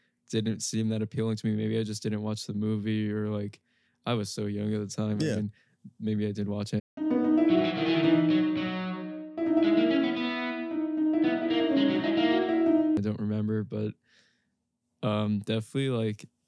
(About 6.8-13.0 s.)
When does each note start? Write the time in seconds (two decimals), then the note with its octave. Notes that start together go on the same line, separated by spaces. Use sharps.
6.97 D#4
7.10 B3
7.24 D#4
7.37 E4
7.50 F#3 F#4
7.58 E3
7.65 F#3
7.77 D#3 E4
7.86 E3
7.95 D#3
8.03 E3 D#4
8.30 F#3
8.57 F#3
9.37 E4
9.46 D#4
9.57 E4
9.64 G#3
9.77 A#3
9.91 C#4
10.03 B3
10.17 B3
10.71 D#4
10.97 D#4
11.13 E4
11.24 B3 D#4
11.41 E4
11.50 A#3
11.60 D#4
11.70 C#4
11.76 G#3 D#4
11.90 F#3
11.95 D#4
12.04 G#3 E4
12.17 A#3
12.31 F#4
12.49 E4
12.66 D#4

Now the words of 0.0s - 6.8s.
didn't seem that appealing to me. Maybe I just didn't watch the movie or like I was so young at the time. Yeah. I mean, maybe I did watch it.